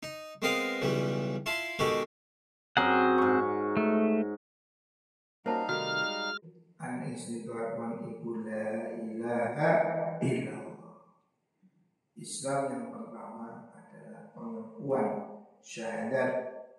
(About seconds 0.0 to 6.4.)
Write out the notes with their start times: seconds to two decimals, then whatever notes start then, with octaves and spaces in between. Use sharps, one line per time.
0.03 D#4
0.42 G#3 B3 C4 A#4 D#5 F5
0.82 B1 C#3 E3 G3
1.46 E4 F4 A5 C6
1.79 B2 D#3 G#3 F#4 G4 A4
2.77 F#2 C4 G#4 A#4 F#5
3.18 G#2 C#6
3.77 A3
5.46 G3 A#3 C#4 D#4 F#4 C5 F5 A5
5.69 C3 D#3 A3 F#4 F6
6.02 G#3